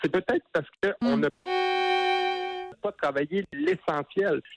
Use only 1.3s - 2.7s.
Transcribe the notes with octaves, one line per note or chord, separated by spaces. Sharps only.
F#4 G5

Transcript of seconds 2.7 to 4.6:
pas travaillé l'essentiel,